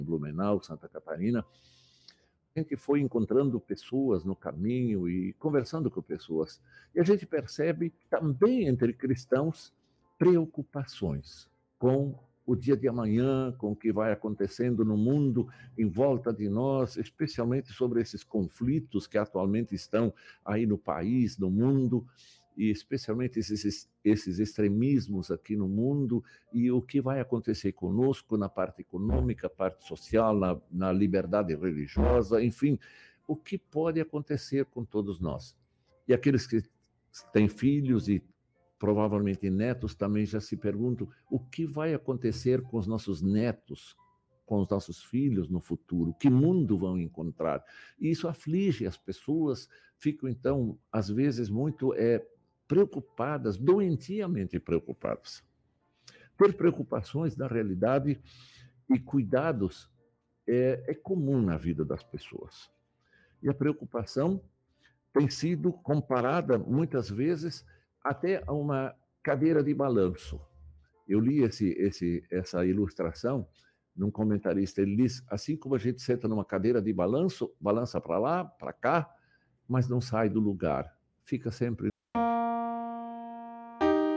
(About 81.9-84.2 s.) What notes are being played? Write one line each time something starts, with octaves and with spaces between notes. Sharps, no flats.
A#3
D#4 G4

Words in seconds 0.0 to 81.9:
Blumenau, Santa Catarina, a gente foi encontrando pessoas no caminho e conversando com pessoas. E a gente percebe também entre cristãos preocupações com o dia de amanhã, com o que vai acontecendo no mundo em volta de nós, especialmente sobre esses conflitos que atualmente estão aí no país, no mundo, e especialmente esses, esses extremismos aqui no mundo, e o que vai acontecer conosco na parte econômica, parte social, na, na liberdade religiosa, enfim, o que pode acontecer com todos nós. E aqueles que têm filhos e provavelmente netos também já se perguntam o que vai acontecer com os nossos netos, com os nossos filhos no futuro, que mundo vão encontrar. E isso aflige as pessoas, ficam então, às vezes, muito é, preocupadas, doentiamente preocupadas. Ter preocupações da realidade e cuidados é, é comum na vida das pessoas. E a preocupação tem sido comparada muitas vezes até uma cadeira de balanço. Eu li esse, esse, essa ilustração num comentarista. Ele diz: assim como a gente senta numa cadeira de balanço, balança para lá, para cá, mas não sai do lugar, fica sempre